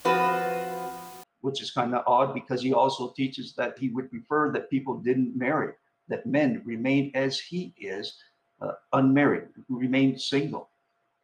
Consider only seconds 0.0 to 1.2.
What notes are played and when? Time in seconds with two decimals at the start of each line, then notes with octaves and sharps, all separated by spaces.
0.05 F3 C4 F#4 B4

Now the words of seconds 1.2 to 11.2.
which is kind of odd because he also teaches that he would prefer that people didn't marry, that men remain as he is, uh, unmarried, remain single.